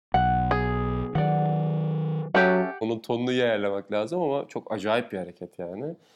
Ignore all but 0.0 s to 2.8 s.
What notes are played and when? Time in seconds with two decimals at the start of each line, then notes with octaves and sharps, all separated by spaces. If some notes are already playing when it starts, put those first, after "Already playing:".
0.14 B1 F#5
0.51 G#4
1.15 D#3 F#3 D5 F#5
2.35 F#3 C#4 G4 A4 E5 F#5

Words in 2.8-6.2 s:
Onun tonunu ayarlamak lazım ama çok acayip bir hareket yani.